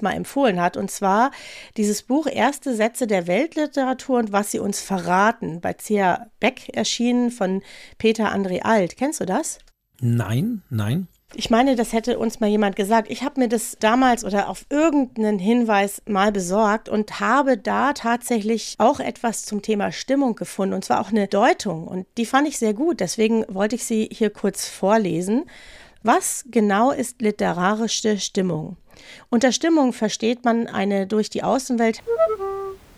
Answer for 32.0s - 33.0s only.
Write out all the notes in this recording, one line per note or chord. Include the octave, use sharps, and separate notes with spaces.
A#4
E5
A4
G4